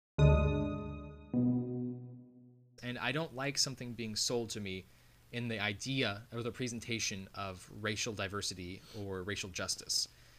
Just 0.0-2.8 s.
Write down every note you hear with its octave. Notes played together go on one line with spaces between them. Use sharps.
G1 D2 G#3 D4 D#6
B2